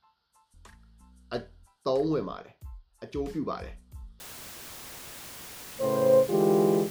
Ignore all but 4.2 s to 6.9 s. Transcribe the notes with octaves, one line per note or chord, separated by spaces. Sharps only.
A2 C#3 B4 C5
D3 E3 G#3 F4 G4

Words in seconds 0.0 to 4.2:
အသုံးဝင်ပါတယ်အကျိုးပြုပါတယ်